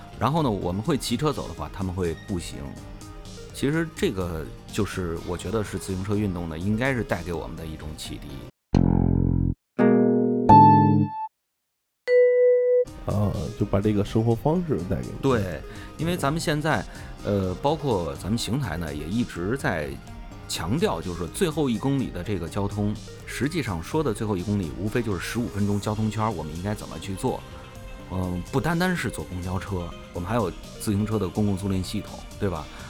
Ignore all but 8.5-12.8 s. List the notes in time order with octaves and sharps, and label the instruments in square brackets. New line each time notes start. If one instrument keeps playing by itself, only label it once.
[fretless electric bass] F1
[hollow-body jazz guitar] B2 G#3 A#3
[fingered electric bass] G#2 D3 [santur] A5
[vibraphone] B4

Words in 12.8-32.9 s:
啊，就把这个生活方式带给你。对，因为咱们现在，呃，包括咱们邢台呢，也一直在强调，就是最后一公里的这个交通，实际上说的最后一公里，无非就是十五分钟交通圈，我们应该怎么去做？嗯，不单单是坐公交车，我们还有自行车的公共租赁系统，对吧？